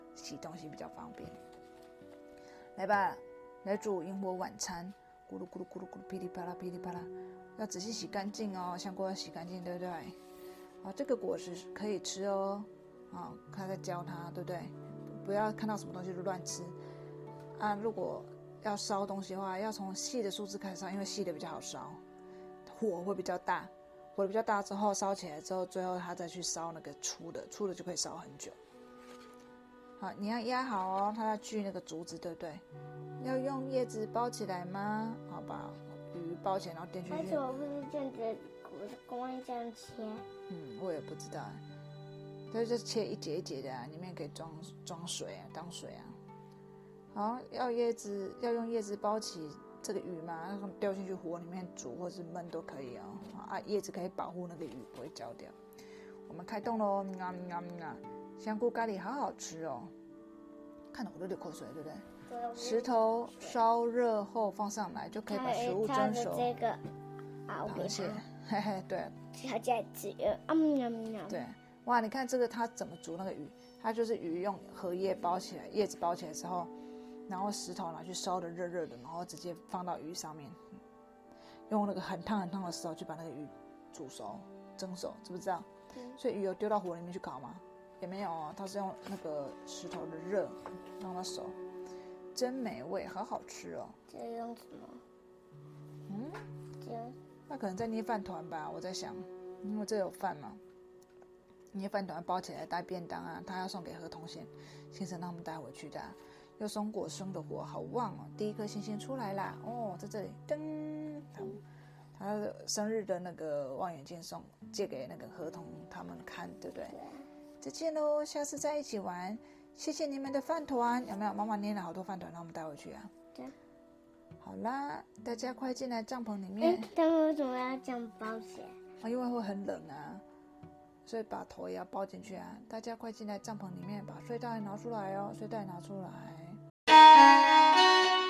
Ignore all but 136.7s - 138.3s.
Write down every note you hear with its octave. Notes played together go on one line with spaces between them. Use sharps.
D#4
C#4
D#4
F#4